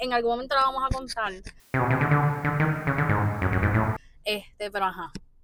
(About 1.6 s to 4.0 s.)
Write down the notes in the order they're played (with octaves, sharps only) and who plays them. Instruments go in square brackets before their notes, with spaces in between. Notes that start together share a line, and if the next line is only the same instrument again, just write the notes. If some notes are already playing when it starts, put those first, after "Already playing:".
[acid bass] C3
B2
C3
D3
D3
D3
D#3
C#3
D3
G#2
F#2
F#2
G#2
A2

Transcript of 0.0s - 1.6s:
En algún momento la vamos a contar.